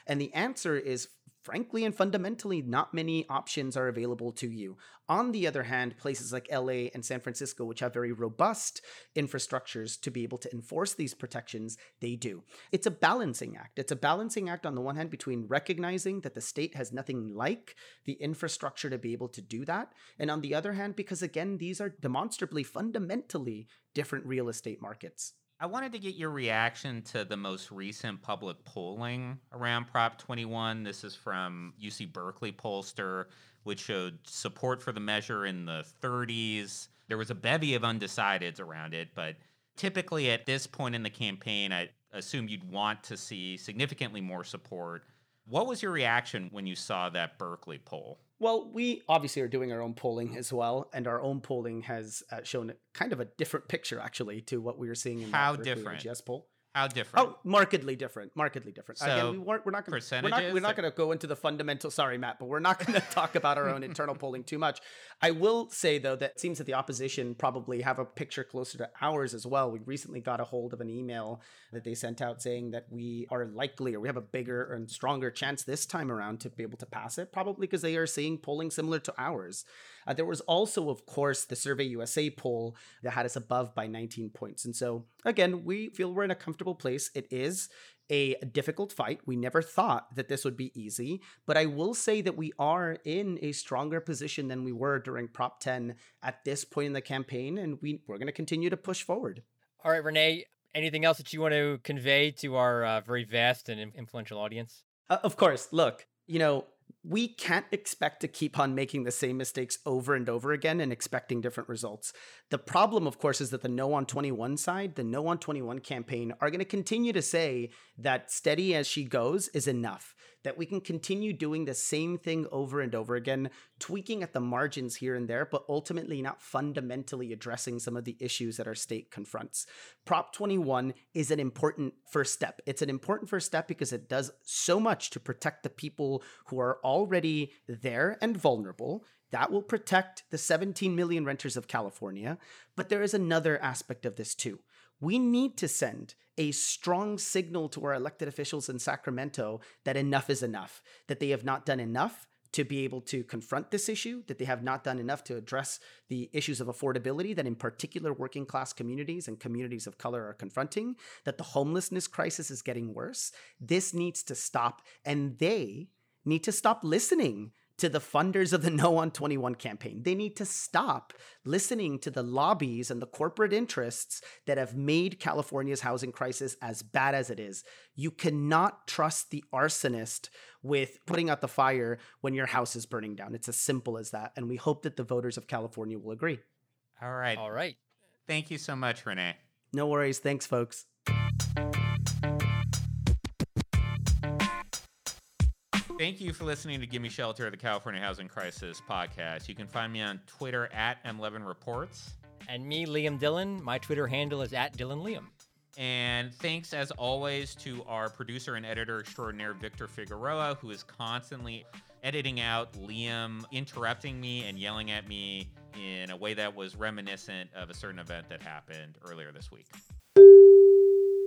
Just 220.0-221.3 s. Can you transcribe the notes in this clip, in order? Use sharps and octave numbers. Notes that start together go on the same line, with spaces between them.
G4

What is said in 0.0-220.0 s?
And the answer is frankly and fundamentally, not many options are available to you. On the other hand, places like LA and San Francisco, which have very robust infrastructures to be able to enforce these protections, they do. It's a balancing act. It's a balancing act on the one hand between recognizing that the state has nothing like the infrastructure to be able to do that, and on the other hand, because again, these are demonstrably fundamentally different real estate markets. I wanted to get your reaction to the most recent public polling around Prop 21. This is from UC Berkeley pollster, which showed support for the measure in the 30s. There was a bevy of undecideds around it, but typically at this point in the campaign, I assume you'd want to see significantly more support. What was your reaction when you saw that Berkeley poll? Well, we obviously are doing our own polling as well, and our own polling has uh, shown kind of a different picture actually to what we were seeing in How Berkeley different? IGS poll. How different? Oh, markedly different. Markedly different. So, Again, we weren't. We're not going. We're not. We're not going to go into the fundamental. Sorry, Matt, but we're not going to talk about our own internal polling too much. I will say though that it seems that the opposition probably have a picture closer to ours as well. We recently got a hold of an email that they sent out saying that we are likely, or we have a bigger and stronger chance this time around to be able to pass it. Probably because they are seeing polling similar to ours. Uh, there was also, of course, the Survey USA poll that had us above by 19 points. And so, again, we feel we're in a comfortable place. It is a difficult fight. We never thought that this would be easy, but I will say that we are in a stronger position than we were during Prop 10 at this point in the campaign, and we, we're going to continue to push forward. All right, René, anything else that you want to convey to our uh, very vast and influential audience? Uh, of course, look, you know, we can't expect to keep on making the same mistakes over and over again and expecting different results. The problem, of course, is that the No on 21 side, the No on 21 campaign, are going to continue to say that steady as she goes is enough, that we can continue doing the same thing over and over again, tweaking at the margins here and there, but ultimately not fundamentally addressing some of the issues that our state confronts. Prop 21 is an important first step. It's an important first step because it does so much to protect the people who are already there and vulnerable. That will protect the 17 million renters of California. But there is another aspect of this too. We need to send a strong signal to our elected officials in Sacramento that enough is enough, that they have not done enough to be able to confront this issue, that they have not done enough to address the issues of affordability that, in particular, working class communities and communities of color are confronting, that the homelessness crisis is getting worse. This needs to stop, and they need to stop listening to the funders of the No on 21 campaign. They need to stop listening to the lobbies and the corporate interests that have made California's housing crisis as bad as it is. You cannot trust the arsonist with putting out the fire when your house is burning down. It's as simple as that. And we hope that the voters of California will agree. All right. All right. Thank you so much, René. No worries. Thanks, folks. Thank you for listening to Gimme Shelter, the California Housing Crisis podcast. You can find me on Twitter at M11Reports. And me, Liam Dillon. My Twitter handle is at Dillon Liam. And thanks, as always, to our producer and editor extraordinaire, Victor Figueroa, who is constantly editing out Liam interrupting me and yelling at me in a way that was reminiscent of a certain event that happened earlier this week.